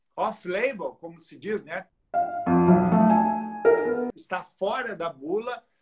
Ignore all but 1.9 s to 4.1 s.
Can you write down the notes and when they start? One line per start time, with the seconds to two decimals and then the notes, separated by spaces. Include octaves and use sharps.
2.14 F5
2.46 F2
2.67 B1
2.92 A3
3.09 G#5
3.65 A#4
3.85 B3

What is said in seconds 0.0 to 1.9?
off-label, como se diz, né?